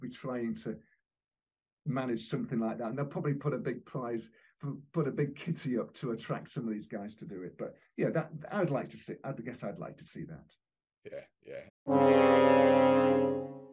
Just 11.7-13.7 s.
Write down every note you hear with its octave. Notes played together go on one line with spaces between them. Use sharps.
G2 C#3 C4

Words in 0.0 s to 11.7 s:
be trying to manage something like that, and they'll probably put a big prize, put a big kitty up to attract some of these guys to do it. But yeah, that I'd like to see. I guess I'd like to see that. Yeah, yeah,